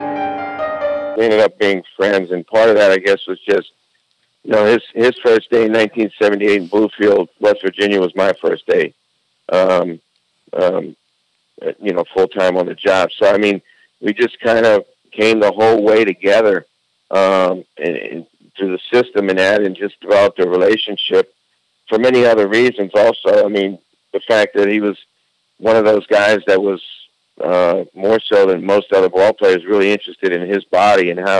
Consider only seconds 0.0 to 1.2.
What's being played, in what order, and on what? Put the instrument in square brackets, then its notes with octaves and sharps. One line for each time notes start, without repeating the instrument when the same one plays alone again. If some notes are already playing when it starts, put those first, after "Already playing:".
Already playing: [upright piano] G2 D3 G#3 D4 G5 G#5
G5
F5
D#5
D5